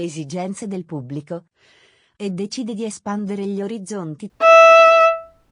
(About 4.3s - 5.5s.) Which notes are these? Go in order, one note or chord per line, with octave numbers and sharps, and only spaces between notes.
E5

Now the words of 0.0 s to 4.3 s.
esigenze del pubblico e decide di espandere gli orizzonti